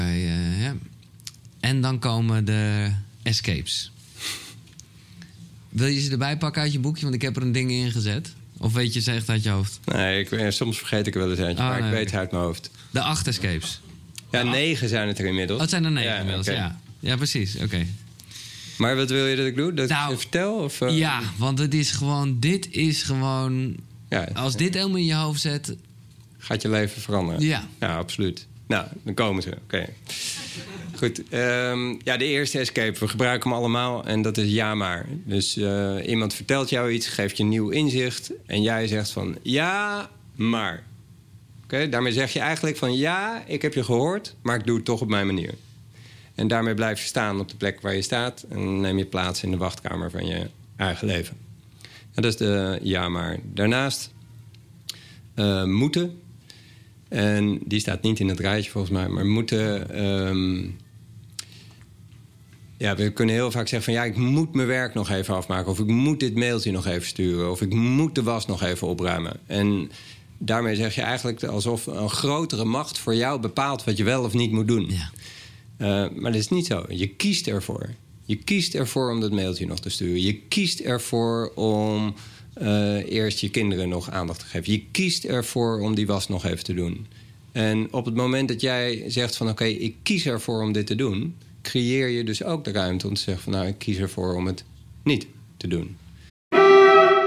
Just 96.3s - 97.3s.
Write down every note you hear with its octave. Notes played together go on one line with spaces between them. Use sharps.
G4 E5